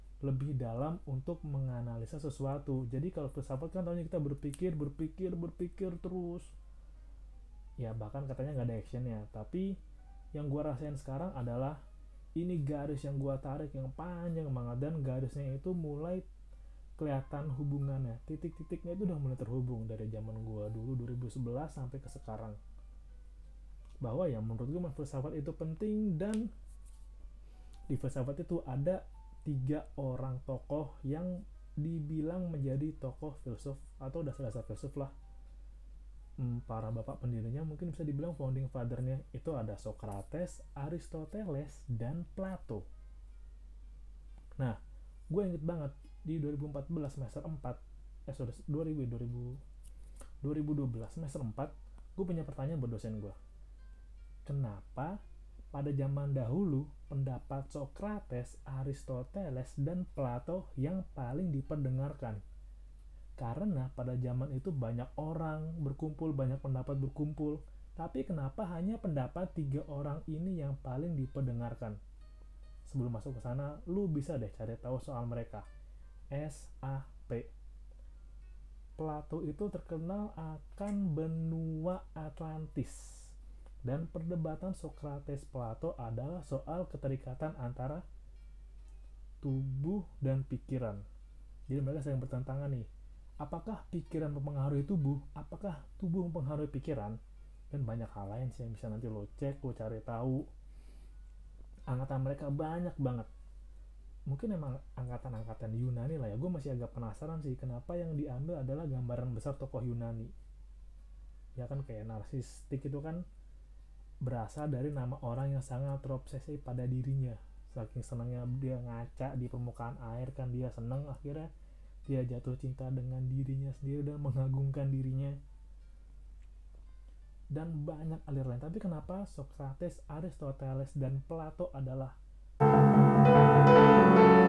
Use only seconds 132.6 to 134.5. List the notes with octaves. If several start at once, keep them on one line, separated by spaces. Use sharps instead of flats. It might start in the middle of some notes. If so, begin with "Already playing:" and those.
Already playing: C#2 A4
C#2
C#2
C#2
B4
C#2 A4
C#2
B4
C#3 A4
F#3
C#3 A4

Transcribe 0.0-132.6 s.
lebih dalam untuk menganalisa sesuatu. Jadi kalau filsafat kan tahunya kita berpikir berpikir berpikir terus. Ya bahkan katanya nggak ada actionnya. Tapi yang gua rasain sekarang adalah ini garis yang gua tarik yang panjang banget dan garisnya itu mulai kelihatan hubungannya. Titik-titiknya itu udah mulai terhubung dari zaman gua dulu 2011 sampai ke sekarang bahwa ya menurut gue filsafat itu penting dan di filsafat itu ada tiga orang tokoh yang dibilang menjadi tokoh filsuf atau dasar-dasar filsuf lah hmm, para bapak pendirinya mungkin bisa dibilang founding fathernya itu ada Socrates, Aristoteles, dan Plato. Nah, gue inget banget di 2014 semester 4 eh sorry 2000 2000 2012 semester 4 gue punya pertanyaan buat dosen gue Kenapa pada zaman dahulu pendapat Socrates, Aristoteles, dan Plato yang paling diperdengarkan? Karena pada zaman itu banyak orang berkumpul, banyak pendapat berkumpul, tapi kenapa hanya pendapat tiga orang ini yang paling diperdengarkan? Sebelum masuk ke sana, lu bisa deh cari tahu soal mereka. SAP. Plato itu terkenal akan benua Atlantis dan perdebatan Socrates Plato adalah soal keterikatan antara tubuh dan pikiran. Jadi mereka sering bertentangan nih. Apakah pikiran mempengaruhi tubuh? Apakah tubuh mempengaruhi pikiran? Dan banyak hal lain sih yang bisa nanti lo cek, lo cari tahu. Angkatan mereka banyak banget. Mungkin emang angkatan-angkatan Yunani lah ya. Gue masih agak penasaran sih kenapa yang diambil adalah gambaran besar tokoh Yunani. Ya kan kayak narsistik itu kan berasal dari nama orang yang sangat terobsesi pada dirinya. Saking senangnya dia ngaca di permukaan air kan dia seneng akhirnya dia jatuh cinta dengan dirinya sendiri dan mengagungkan dirinya. Dan banyak aliran lain. Tapi kenapa Socrates, Aristoteles dan Plato adalah